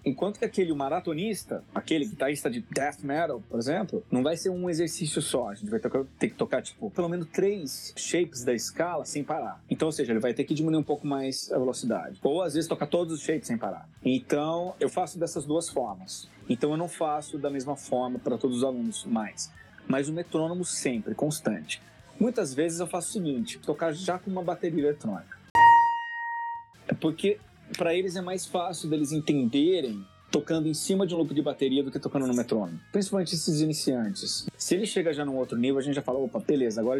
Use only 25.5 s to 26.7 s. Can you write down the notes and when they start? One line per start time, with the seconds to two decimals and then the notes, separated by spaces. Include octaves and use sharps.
25.55 A#5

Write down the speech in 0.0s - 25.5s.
Enquanto que aquele maratonista, aquele guitarrista de death metal, por exemplo, não vai ser um exercício só. A gente vai ter que tocar, tipo, pelo menos três shapes da escala sem parar. Então, ou seja, ele vai ter que diminuir um pouco mais a velocidade. Ou às vezes tocar todos os shapes sem parar. Então, eu faço dessas duas formas. Então, eu não faço da mesma forma para todos os alunos mais. Mas o metrônomo sempre, constante. Muitas vezes eu faço o seguinte: tocar já com uma bateria eletrônica.